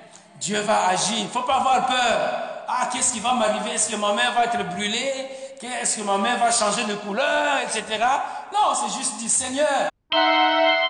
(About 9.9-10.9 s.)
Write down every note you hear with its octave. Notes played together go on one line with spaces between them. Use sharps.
D#4 E5 F#5 C6